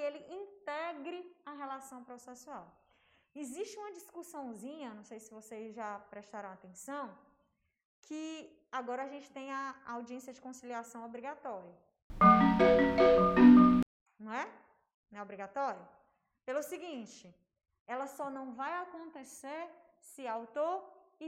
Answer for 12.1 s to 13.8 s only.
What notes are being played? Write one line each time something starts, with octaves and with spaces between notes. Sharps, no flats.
F#3 A3
C#4
F#4 B4 E5
C#4
F#4 B4 E5
F#3
B3 D4 F#4
F#3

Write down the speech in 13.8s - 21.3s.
não é? Não é obrigatório? Pelo seguinte, ela só não vai acontecer se autor e